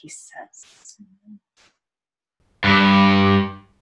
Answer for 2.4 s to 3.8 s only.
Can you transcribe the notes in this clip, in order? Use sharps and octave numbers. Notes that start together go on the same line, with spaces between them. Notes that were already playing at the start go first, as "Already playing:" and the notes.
G2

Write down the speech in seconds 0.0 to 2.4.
He says.